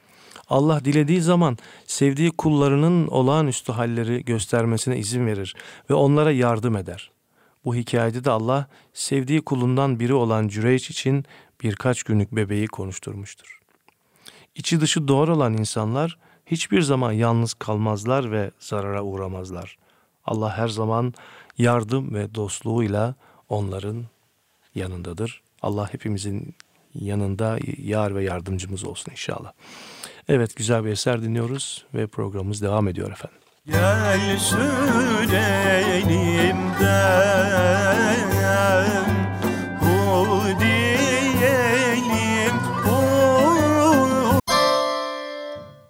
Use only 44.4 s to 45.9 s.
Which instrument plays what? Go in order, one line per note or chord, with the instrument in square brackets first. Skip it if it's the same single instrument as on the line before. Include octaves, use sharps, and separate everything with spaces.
[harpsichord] D4 C5 E5 C6